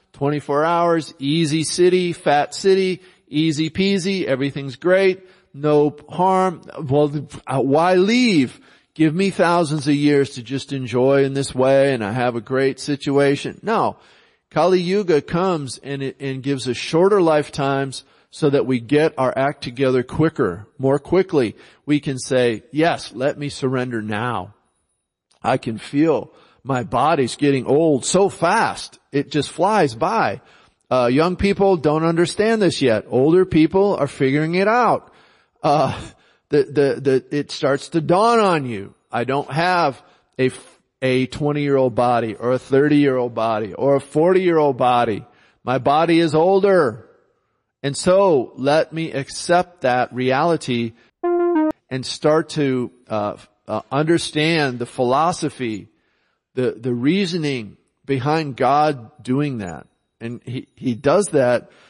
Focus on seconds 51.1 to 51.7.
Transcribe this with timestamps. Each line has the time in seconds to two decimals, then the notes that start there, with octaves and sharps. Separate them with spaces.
51.23 F4
51.39 F4
51.55 D#4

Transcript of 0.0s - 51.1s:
24 hours, easy city, fat city, easy peasy, everything's great, no harm, well, why leave? Give me thousands of years to just enjoy in this way and I have a great situation. No. Kali Yuga comes and it, and gives us shorter lifetimes so that we get our act together quicker, more quickly. We can say, yes, let me surrender now. I can feel my body's getting old so fast. It just flies by. Uh, young people don't understand this yet. Older people are figuring it out. Uh, the, the, the, it starts to dawn on you. I don't have a, a 20 year old body or a 30 year old body or a 40 year old body. My body is older. And so let me accept that reality